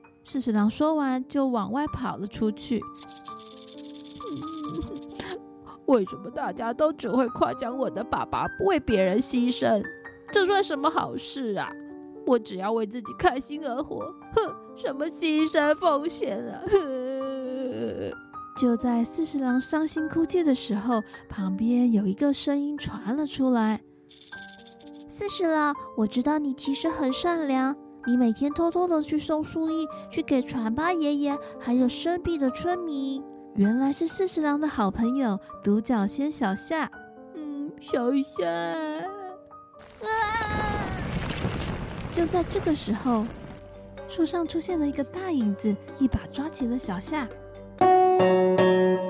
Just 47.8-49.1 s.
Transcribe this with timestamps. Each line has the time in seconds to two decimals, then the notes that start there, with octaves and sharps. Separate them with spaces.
47.81 F#4
48.19 F#3
48.58 F#3